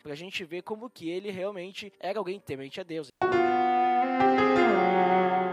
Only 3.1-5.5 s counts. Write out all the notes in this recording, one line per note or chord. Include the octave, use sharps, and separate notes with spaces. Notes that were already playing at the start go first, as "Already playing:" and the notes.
F#4
B3 F4
C4
G4
G#4
F4
F#3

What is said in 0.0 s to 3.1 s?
Pra gente ver como que ele realmente era alguém temente a Deus.